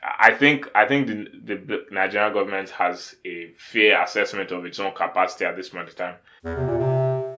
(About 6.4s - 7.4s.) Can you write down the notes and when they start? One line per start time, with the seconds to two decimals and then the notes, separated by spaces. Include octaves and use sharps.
6.44 E2
6.56 C3
6.67 A#2
6.79 C3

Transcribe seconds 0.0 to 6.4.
I think I think the, the, Nigerian government has a fair assessment of its own capacity at this point in time,